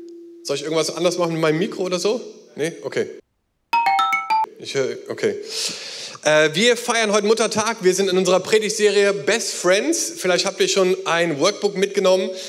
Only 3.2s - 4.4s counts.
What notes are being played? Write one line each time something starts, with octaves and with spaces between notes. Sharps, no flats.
A#5
G5
E6
C#7
A5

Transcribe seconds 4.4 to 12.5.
Ich höre, okay. Äh, wir feiern heute Muttertag. Wir sind in unserer Predigtserie Best Friends. Vielleicht habt ihr schon ein Workbook mitgenommen.